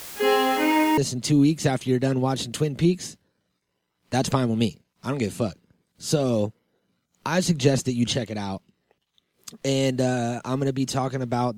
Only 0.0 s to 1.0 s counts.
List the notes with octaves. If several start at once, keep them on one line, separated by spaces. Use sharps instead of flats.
C4 G#4
D#4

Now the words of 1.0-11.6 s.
this in two weeks after you're done watching Twin Peaks? That's fine with me. I don't give a fuck. So, I suggest that you check it out. And uh, I'm going to be talking about